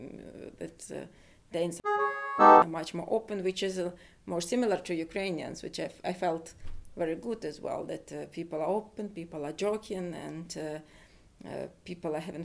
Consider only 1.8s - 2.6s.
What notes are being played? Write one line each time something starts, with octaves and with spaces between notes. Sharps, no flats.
G#4
C#5
G#3 B3 D#4 G4 A4 E6